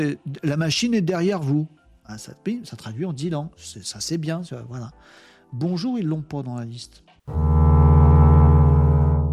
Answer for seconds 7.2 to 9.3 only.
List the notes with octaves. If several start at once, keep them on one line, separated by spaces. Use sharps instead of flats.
D#2 C#3